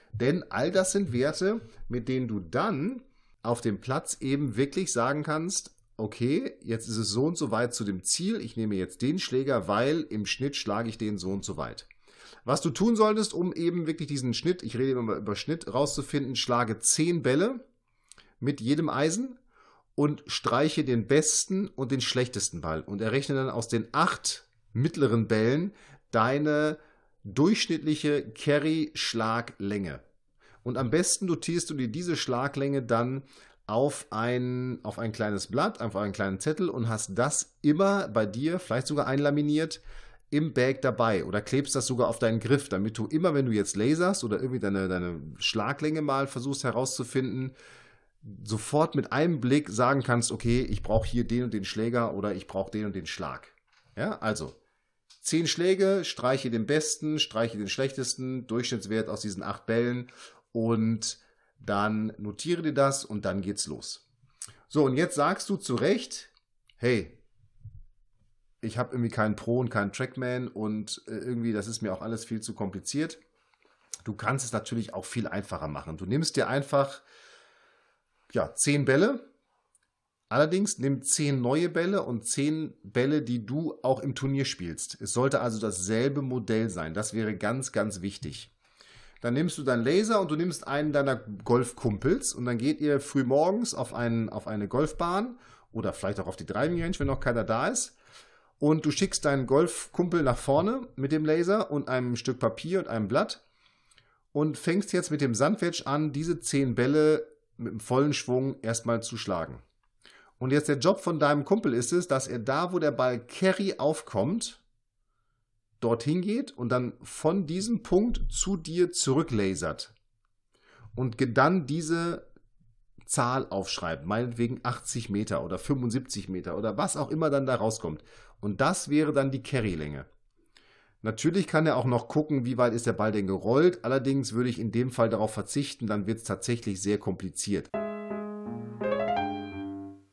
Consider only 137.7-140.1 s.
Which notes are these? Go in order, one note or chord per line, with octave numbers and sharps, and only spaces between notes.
G#3 E5
G#3
A#2
G#3 C5
C#5
E5
F5
G2 G5
G2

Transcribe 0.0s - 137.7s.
Denn all das sind Werte, mit denen du dann auf dem Platz eben wirklich sagen kannst, okay, jetzt ist es so und so weit zu dem Ziel, ich nehme jetzt den Schläger, weil im Schnitt schlage ich den so und so weit. Was du tun solltest, um eben wirklich diesen Schnitt, ich rede immer über Schnitt, rauszufinden, schlage 10 Bälle mit jedem Eisen und streiche den besten und den schlechtesten Ball und errechne dann aus den acht mittleren Bällen deine durchschnittliche Carry-Schlaglänge. Und am besten notierst du dir diese Schlaglänge dann auf ein, auf ein kleines Blatt, auf einen kleinen Zettel und hast das immer bei dir, vielleicht sogar einlaminiert, im Bag dabei oder klebst das sogar auf deinen Griff, damit du immer, wenn du jetzt laserst oder irgendwie deine, deine Schlaglänge mal versuchst herauszufinden, sofort mit einem Blick sagen kannst, okay, ich brauche hier den und den Schläger oder ich brauche den und den Schlag. Ja, also zehn Schläge, streiche den besten, streiche den schlechtesten, Durchschnittswert aus diesen acht Bällen und dann notiere dir das und dann geht's los. So, und jetzt sagst du zu Recht, hey, ich habe irgendwie keinen Pro und keinen Trackman und äh, irgendwie, das ist mir auch alles viel zu kompliziert. Du kannst es natürlich auch viel einfacher machen. Du nimmst dir einfach ja, zehn Bälle. Allerdings nimm zehn neue Bälle und zehn Bälle, die du auch im Turnier spielst. Es sollte also dasselbe Modell sein. Das wäre ganz, ganz wichtig. Dann nimmst du deinen Laser und du nimmst einen deiner Golfkumpels und dann geht ihr früh morgens auf, einen, auf eine Golfbahn oder vielleicht auch auf die Driving Range, wenn noch keiner da ist. Und du schickst deinen Golfkumpel nach vorne mit dem Laser und einem Stück Papier und einem Blatt und fängst jetzt mit dem Sandwedge an, diese zehn Bälle mit dem vollen Schwung erstmal zu schlagen. Und jetzt der Job von deinem Kumpel ist es, dass er da, wo der Ball Carry aufkommt, dorthin geht und dann von diesem Punkt zu dir zurücklasert. Und dann diese Zahl aufschreibt, meinetwegen 80 Meter oder 75 Meter oder was auch immer dann da rauskommt. Und das wäre dann die Carry-Länge. Natürlich kann er auch noch gucken, wie weit ist der Ball denn gerollt. Allerdings würde ich in dem Fall darauf verzichten, dann wird es tatsächlich sehr kompliziert.